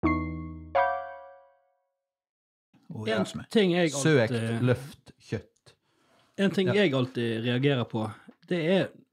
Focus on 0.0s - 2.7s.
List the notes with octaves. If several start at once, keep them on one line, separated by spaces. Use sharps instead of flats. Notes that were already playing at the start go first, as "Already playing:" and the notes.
E2 D#4 C#6 C7
C#5 F5 F#5 B5 D6 G6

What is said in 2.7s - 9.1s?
og En med. ting jeg Søkt, løft, kjøtt. en ting jeg alltid reagerer på, det er